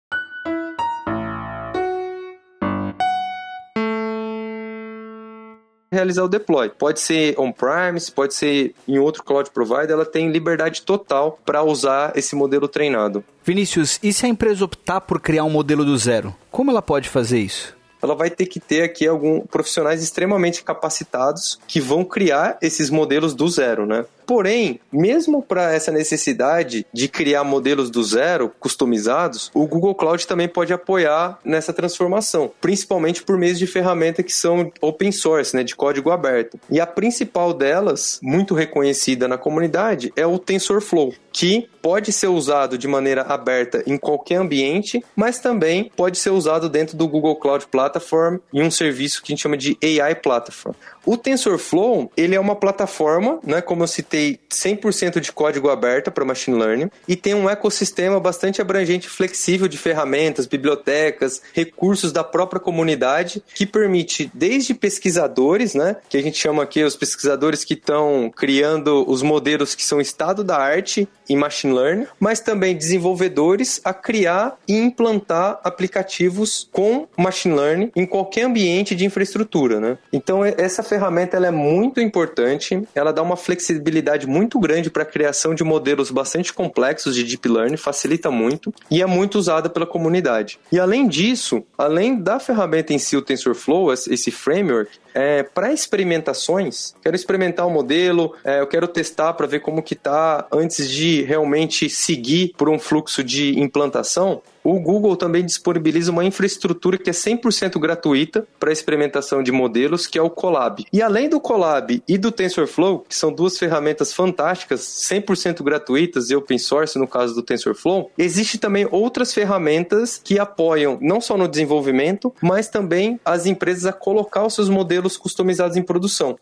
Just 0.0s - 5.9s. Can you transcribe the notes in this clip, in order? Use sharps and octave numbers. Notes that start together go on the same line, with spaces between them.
F#6
E4
A#5
A1
F#4
G1
F#5
A3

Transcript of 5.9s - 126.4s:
realizar o deploy. Pode ser on-premise, pode ser em outro cloud provider, ela tem liberdade total para usar esse modelo treinado. Vinícius, e se a empresa optar por criar um modelo do zero? Como ela pode fazer isso? ela vai ter que ter aqui alguns profissionais extremamente capacitados que vão criar esses modelos do zero, né? Porém, mesmo para essa necessidade de criar modelos do zero, customizados, o Google Cloud também pode apoiar nessa transformação, principalmente por meio de ferramentas que são open source, né, de código aberto. E a principal delas, muito reconhecida na comunidade, é o TensorFlow, que pode ser usado de maneira aberta em qualquer ambiente, mas também pode ser usado dentro do Google Cloud Platform em um serviço que a gente chama de AI Platform. O TensorFlow, ele é uma plataforma, né, como eu citei, 100% de código aberto para machine learning e tem um ecossistema bastante abrangente e flexível de ferramentas, bibliotecas, recursos da própria comunidade que permite desde pesquisadores, né, que a gente chama aqui os pesquisadores que estão criando os modelos que são estado da arte em machine learning, mas também desenvolvedores a criar e implantar aplicativos com machine learning em qualquer ambiente de infraestrutura, né? Então essa ferramenta ela é muito importante, ela dá uma flexibilidade muito grande para a criação de modelos bastante complexos de deep learning, facilita muito e é muito usada pela comunidade. E além disso, além da ferramenta em si, o TensorFlow, esse framework, é, para experimentações, quero experimentar o um modelo, é, eu quero testar para ver como que tá antes de realmente seguir por um fluxo de implantação. O Google também disponibiliza uma infraestrutura que é 100% gratuita para experimentação de modelos, que é o Colab. E além do Colab e do TensorFlow, que são duas ferramentas fantásticas, 100% gratuitas e open source no caso do TensorFlow, existe também outras ferramentas que apoiam não só no desenvolvimento, mas também as empresas a colocar os seus modelos customizados em produção.